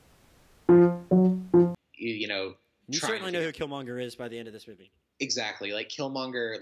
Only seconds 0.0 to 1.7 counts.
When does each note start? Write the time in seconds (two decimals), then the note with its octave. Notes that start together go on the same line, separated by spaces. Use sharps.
0.69 F3
1.11 F#3
1.54 F3